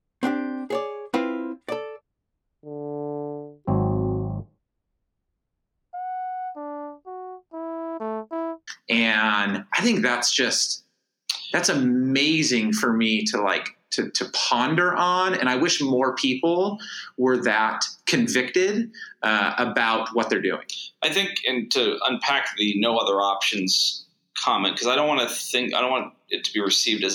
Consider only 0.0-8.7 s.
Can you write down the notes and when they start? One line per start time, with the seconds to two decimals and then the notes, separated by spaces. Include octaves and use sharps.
0.23 C4 D4 F4 G4
0.70 G#4 C#5 D5
1.14 C4 E4 F4 B4 F5
1.69 A4 D5
2.65 D3
3.67 G#1 F#3 C4 F#4
5.94 F#5
6.56 D4
7.06 F#4
7.53 E4
8.00 A3
8.31 E4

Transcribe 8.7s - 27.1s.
and I think that's just that's amazing for me to like to to ponder on, and I wish more people were that convicted uh, about what they're doing. I think, and to unpack the no other options comment, because I don't want to think, I don't want it to be received as